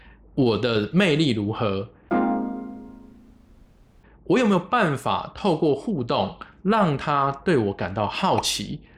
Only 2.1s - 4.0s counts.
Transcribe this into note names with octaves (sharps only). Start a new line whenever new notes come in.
G#3 A#3 C4 D#4 F4 F5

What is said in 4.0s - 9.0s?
我有没有办法透过互动？让他对我感到好奇，